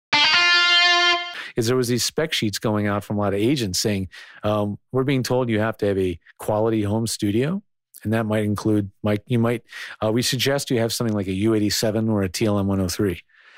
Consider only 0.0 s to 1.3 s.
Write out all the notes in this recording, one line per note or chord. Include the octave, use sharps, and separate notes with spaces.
D4
D#4
F4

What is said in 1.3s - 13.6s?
is there was these spec sheets going out from a lot of agents saying um, we're being told you have to have a quality home studio and that might include like you might uh, we suggest you have something like a u87 or a tlm 103